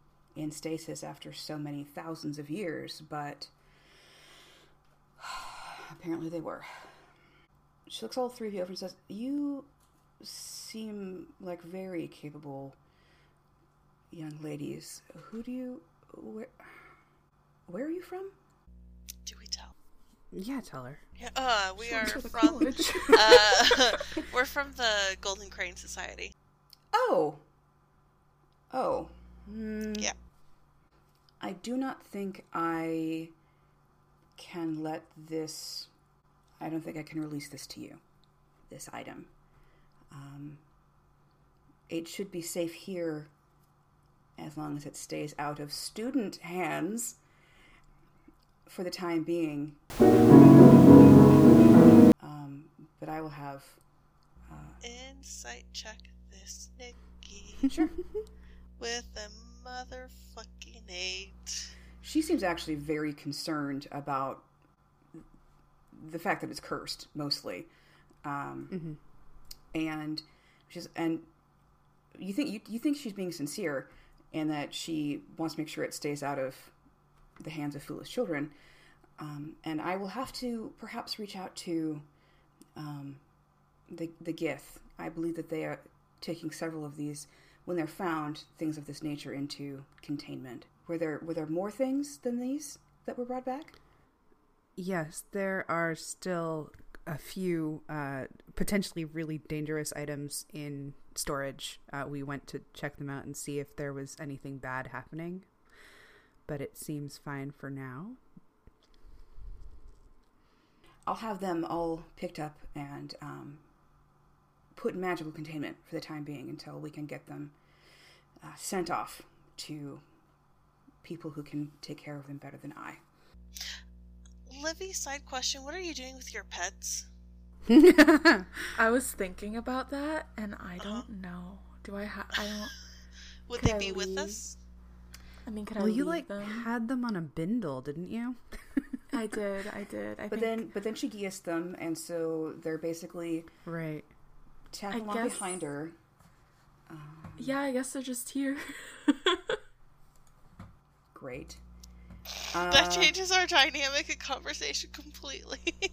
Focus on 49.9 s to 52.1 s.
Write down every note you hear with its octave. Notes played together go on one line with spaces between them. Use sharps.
A#2 A#3 D#4 F#4
D#2 C#3 F#3 C#4 E4
G#2 F#3 B3 E4
F#2 C#3 G#3 B3
D#3 G#3 B3
A#2 A#3 E4
G#2 E3 A#3